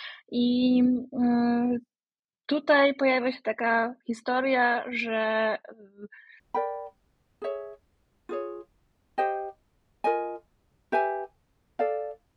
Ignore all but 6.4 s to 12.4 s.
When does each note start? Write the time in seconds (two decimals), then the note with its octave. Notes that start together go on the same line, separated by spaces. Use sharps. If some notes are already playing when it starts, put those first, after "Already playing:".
6.54 A#4 D5 G5 B5
7.42 G#4 C#5 E5
8.29 F4 G#4 C#5
9.18 G4 C5 D#5 G5
10.04 F4 A#4 D#5 G#5
10.92 G4 B4 E5 G#5
11.79 A4 D5 F5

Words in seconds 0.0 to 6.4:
i Tutaj pojawia się taka historia, że y,